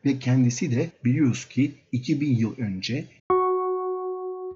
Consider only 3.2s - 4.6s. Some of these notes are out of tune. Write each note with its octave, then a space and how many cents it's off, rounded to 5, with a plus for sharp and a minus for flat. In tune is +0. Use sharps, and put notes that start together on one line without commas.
F#4 +0 F#5 +0 C#6 +0